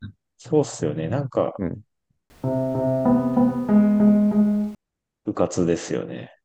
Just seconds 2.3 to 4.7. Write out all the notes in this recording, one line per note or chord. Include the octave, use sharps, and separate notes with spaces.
C3
C3
B3
B3
G#3
G#3
G#3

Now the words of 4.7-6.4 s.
部活ですよね。